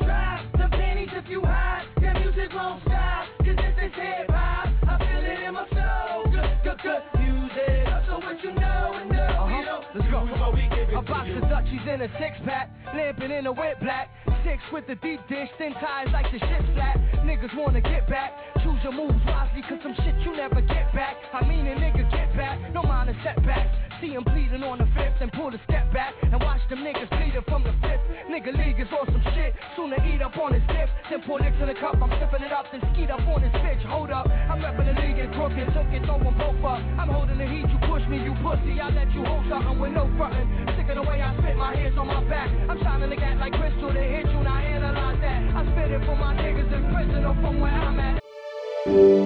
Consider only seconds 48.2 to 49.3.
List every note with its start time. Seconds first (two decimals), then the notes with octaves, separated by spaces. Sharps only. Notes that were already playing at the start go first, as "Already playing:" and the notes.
Already playing: A4 D5
48.50 B4 E5
48.86 G3 D4 G4 A4 D5